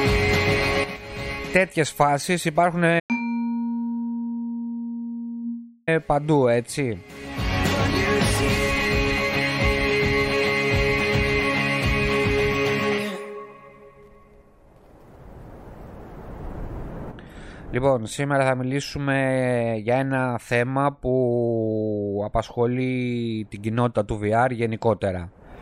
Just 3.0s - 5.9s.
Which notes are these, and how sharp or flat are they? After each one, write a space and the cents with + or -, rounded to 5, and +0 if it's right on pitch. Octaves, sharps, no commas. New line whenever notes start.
A#3 +10